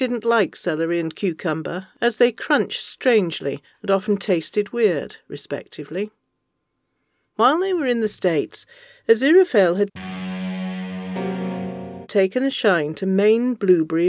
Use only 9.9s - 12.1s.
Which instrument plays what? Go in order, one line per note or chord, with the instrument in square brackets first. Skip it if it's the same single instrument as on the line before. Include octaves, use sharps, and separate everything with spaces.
[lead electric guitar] F#2
[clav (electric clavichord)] C3 F#3 A#3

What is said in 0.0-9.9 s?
didn't like celery and cucumber, as they crunched strangely and often tasted weird, respectively. While they were in the States, Aziraphale had